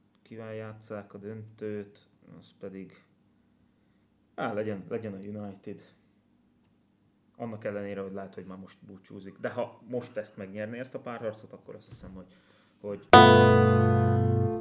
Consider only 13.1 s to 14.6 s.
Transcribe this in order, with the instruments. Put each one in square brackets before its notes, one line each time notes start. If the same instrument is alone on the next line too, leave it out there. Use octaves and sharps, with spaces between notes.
[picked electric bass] G2 B2 [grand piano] A3 F4 [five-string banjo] B3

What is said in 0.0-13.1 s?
kivel játszák a döntőt, az pedig á, legyen, legyen a United. Annak ellenére, hogy lehet, hogy már most búcsúzik. De ha most ezt megnyerné, ezt a párharcot, akkor azt hiszem, hogy, hogy